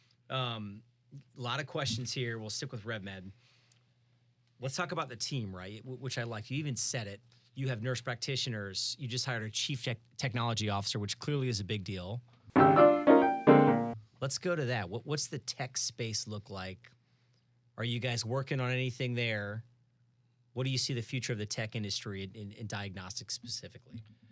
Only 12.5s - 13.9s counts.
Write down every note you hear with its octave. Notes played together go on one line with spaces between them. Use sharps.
G#1 C#3 G4 E6
D4 F4 D5 E6
C#4 D#4 F4 A#4
G5
D3 G#3 A#3 C4 A4
A#2